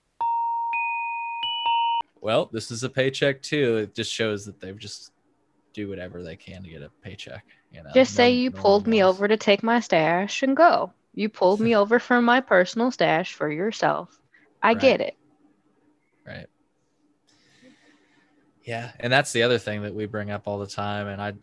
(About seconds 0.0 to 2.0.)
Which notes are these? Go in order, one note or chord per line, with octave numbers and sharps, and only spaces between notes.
A#5
D#7
F#7
A#5